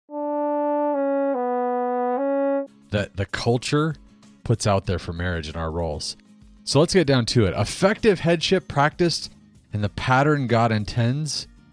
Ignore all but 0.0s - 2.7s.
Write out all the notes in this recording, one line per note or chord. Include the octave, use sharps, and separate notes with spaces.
D4
C#4
B3
C#4